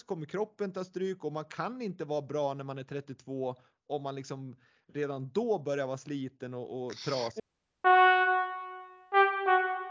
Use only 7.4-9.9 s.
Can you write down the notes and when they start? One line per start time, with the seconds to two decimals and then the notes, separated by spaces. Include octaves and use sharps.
7.85 F#4
9.14 G4
9.47 F#4